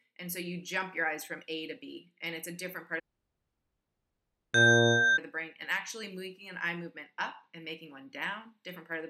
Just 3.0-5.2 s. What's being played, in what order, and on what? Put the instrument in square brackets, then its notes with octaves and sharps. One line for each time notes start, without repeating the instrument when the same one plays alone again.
[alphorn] A#2 [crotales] G6